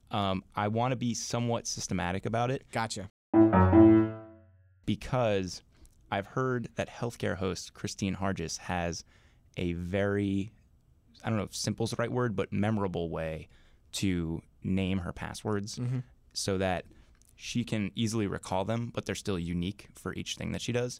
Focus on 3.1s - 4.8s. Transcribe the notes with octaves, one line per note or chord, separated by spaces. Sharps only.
A2
F#2
A2